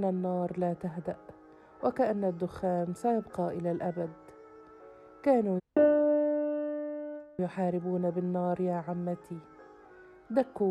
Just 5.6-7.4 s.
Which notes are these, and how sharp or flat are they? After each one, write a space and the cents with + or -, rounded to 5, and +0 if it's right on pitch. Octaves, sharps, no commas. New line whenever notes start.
D4 +20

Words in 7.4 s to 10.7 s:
يحاربون بالنار يا عمتي. دكوا